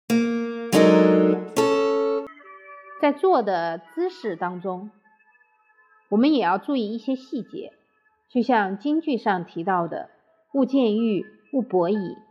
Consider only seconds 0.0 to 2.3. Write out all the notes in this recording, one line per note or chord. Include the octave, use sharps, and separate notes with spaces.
A#3
F#3 G#3 D4 D#4 A4 A#4
C#4 A4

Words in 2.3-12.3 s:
在坐的姿势当中，我们也要注意一些细节，就像京剧上提到的“勿见玉，勿博倚，